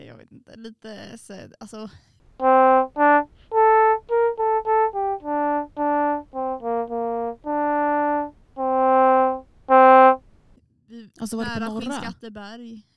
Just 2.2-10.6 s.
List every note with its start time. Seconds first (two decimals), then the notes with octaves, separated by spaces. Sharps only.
2.42 C4
2.98 D4
3.54 A4
4.11 A#4
4.38 A4
4.66 A4
4.95 G4
5.23 D4
5.78 D4
6.35 C4
6.63 A#3
6.90 A#3
7.47 D4
8.59 C4
9.71 C4